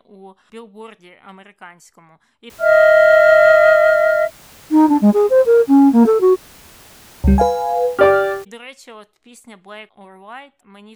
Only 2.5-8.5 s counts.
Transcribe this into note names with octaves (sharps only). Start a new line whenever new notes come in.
D#5 E5 F6
D#4
D4
G#3
G#4
C5
A#4
C#4
A#3
A4
F#4
C#2 G3
B4 F5 G#5
G4 D5 D6 F6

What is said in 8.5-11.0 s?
до речі, от пісня Black or White, мені